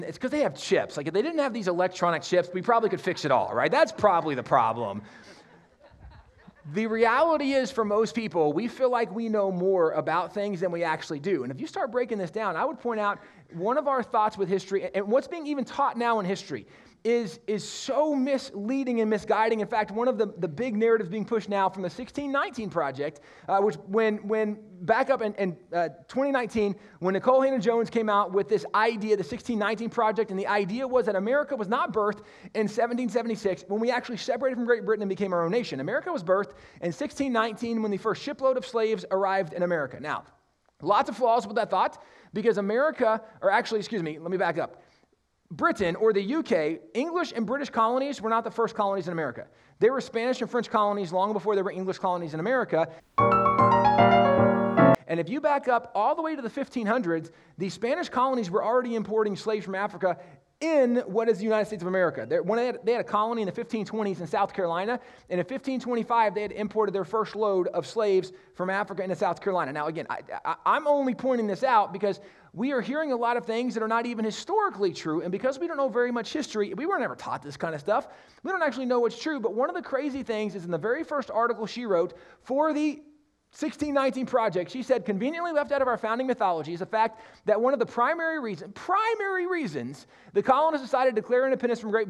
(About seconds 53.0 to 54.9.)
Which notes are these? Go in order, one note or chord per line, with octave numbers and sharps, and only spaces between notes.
A#2 G3 A#3 C#6
E6
C#6
A#2 G3 A#3 C6
A#5
G#5
A#2 G3 A#3 F5
F5
C#5
A#2 G3 A#3
C3 F3 A#3 C#4 E5